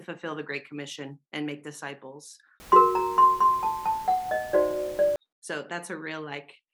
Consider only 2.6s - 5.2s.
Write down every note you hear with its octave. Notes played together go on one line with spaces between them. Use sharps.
F#4 A#4 C6
A#5
C6
C6
A5
A5
F#5
D#5
D#4 F#4 C5 D5
D5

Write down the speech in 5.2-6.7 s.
So that's a real like